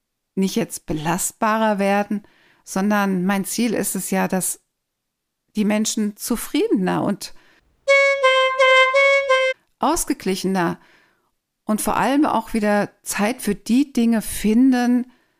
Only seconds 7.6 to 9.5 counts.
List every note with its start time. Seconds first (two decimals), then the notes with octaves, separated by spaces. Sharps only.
7.88 C#5
8.22 C5
8.58 C#5
8.62 C5
8.93 C#5
9.28 C5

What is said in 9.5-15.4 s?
ausgeglichener und vor allem auch wieder Zeit für die Dinge finden,